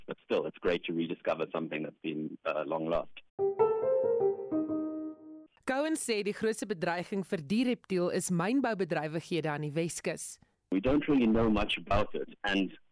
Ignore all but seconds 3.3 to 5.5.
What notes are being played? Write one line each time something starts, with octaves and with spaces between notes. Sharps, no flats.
G4
A4
C5
A#4
G4
D#4
D#4